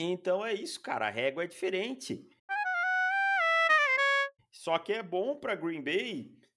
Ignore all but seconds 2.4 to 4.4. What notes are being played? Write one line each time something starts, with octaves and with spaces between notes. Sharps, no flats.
G5
G#5
F#5
F5
F#5
G5
E5
D#5
D5
C5
C#5